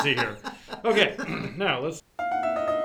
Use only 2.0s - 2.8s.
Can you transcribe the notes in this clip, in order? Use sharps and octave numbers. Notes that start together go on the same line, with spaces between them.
F5
F#5
E5
D#5
D#5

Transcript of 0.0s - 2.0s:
see here. Okay, now let's